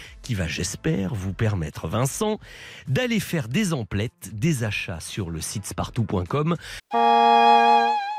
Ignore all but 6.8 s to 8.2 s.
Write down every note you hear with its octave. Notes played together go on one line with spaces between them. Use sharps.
A#3 G#5